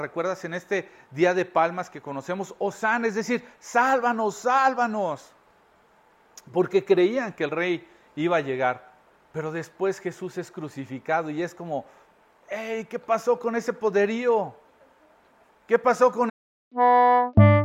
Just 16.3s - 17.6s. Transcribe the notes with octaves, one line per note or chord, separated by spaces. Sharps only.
B3
G#2 D4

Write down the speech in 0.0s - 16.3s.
¿recuerdas en este día de palmas que conocemos? Osana, es decir, sálvanos, sálvanos. Porque creían que el rey iba a llegar. Pero después Jesús es crucificado y es como, hey, ¿qué pasó con ese poderío? ¿Qué pasó con